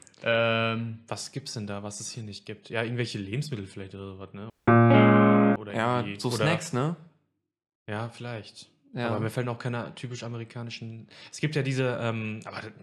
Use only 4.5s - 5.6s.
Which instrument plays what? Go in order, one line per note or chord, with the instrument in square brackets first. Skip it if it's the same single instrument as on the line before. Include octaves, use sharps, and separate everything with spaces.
[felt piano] A#2
[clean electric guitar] G#3 C#4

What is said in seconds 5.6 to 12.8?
Oder Ja, so oder, Snacks, ne? Ja, vielleicht. Ja. Aber mir fällen auch keine typisch amerikanischen. Es gibt ja diese, ähm, aber